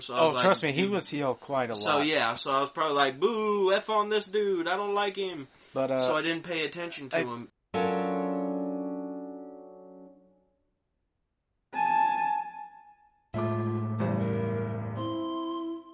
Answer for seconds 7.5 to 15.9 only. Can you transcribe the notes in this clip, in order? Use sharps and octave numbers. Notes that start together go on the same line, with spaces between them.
F#3 C#4 D4 F4 A4 A#4
G#5 A5
A2 G#3 A3 F4 E5 D6
F#1 E2 G2 C5
A#4
C4 E4 C6